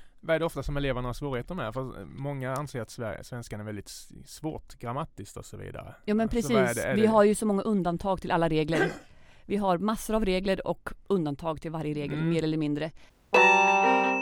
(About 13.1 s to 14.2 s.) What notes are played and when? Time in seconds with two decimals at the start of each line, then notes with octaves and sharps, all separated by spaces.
13.34 F#3 G3 B4 A5 A#5 E7
13.82 C4 A#4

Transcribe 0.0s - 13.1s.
Vad är det ofta som eleverna har svårigheter med? För många anser att svenskan är väldigt svårt grammatiskt och så vidare. Ja men alltså, precis, är det, är vi det... har ju så många undantag till alla regler. Vi har massor av regler och undantag till varje regel, mm. mer eller mindre.